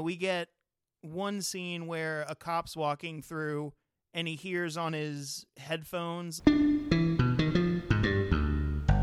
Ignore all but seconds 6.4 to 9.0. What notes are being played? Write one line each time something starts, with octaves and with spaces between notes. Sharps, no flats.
D4
E3
B2
D#3
F3
G#2
G2
D2
G1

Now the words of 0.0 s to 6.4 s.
we get one scene where a cop's walking through and he hears on his headphones,